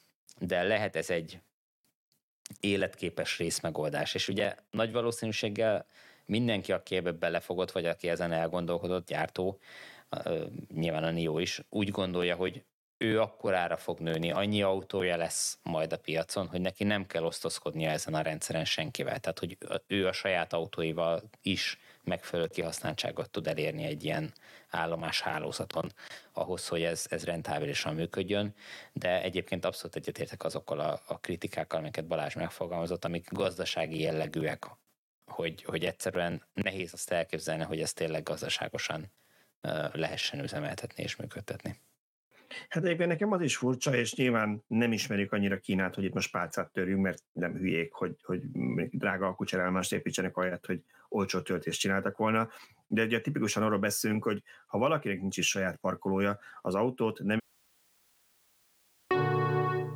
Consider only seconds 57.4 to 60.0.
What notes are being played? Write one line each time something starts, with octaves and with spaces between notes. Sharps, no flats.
A#2 D3 F#4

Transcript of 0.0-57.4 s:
de lehet ez egy életképes részmegoldás, és ugye nagy valószínűséggel mindenki, aki ebbe belefogott, vagy aki ezen elgondolkodott, gyártó, nyilván a NIO is, úgy gondolja, hogy ő akkorára fog nőni, annyi autója lesz majd a piacon, hogy neki nem kell osztozkodnia ezen a rendszeren senkivel. Tehát, hogy ő a saját autóival is megfelelő kihasználtságot tud elérni egy ilyen állomás hálózaton, ahhoz, hogy ez, ez rentábilisan működjön, de egyébként abszolút egyetértek azokkal a, a kritikákkal, amiket Balázs megfogalmazott, amik gazdasági jellegűek, hogy, hogy egyszerűen nehéz azt elképzelni, hogy ezt tényleg gazdaságosan lehessen üzemeltetni és működtetni. Hát egyébként nekem az is furcsa, és nyilván nem ismerjük annyira Kínát, hogy itt most pálcát törjünk, mert nem hülyék, hogy, hogy drága alkucserálmást építsenek ahelyett, hogy olcsó töltést csináltak volna. De ugye tipikusan arról beszélünk, hogy ha valakinek nincs is saját parkolója, az autót nem